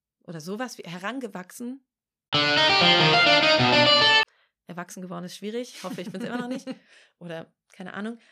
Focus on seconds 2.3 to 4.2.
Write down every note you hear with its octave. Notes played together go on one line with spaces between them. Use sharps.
D3
D#4
G4
F3
D#3
F5
D4
D#4
B2
D4
D5
A4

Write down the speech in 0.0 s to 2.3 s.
oder sowas wie herangewachsen.